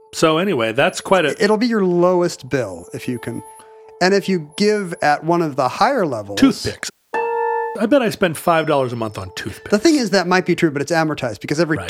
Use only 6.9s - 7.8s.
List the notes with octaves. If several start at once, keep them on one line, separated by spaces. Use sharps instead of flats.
A#4 A5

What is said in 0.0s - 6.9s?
So anyway, that's quite a It'll be your lowest bill if you can. And if you give at one of the higher levels, toothpicks.